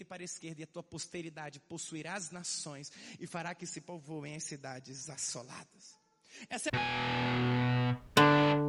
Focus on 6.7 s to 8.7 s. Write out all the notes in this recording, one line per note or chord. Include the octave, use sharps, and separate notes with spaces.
B2 G#5
D3 B3 D4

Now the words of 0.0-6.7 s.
e para a esquerda, e a tua posteridade possuirá as nações, e fará que se povoem as cidades assoladas. Essa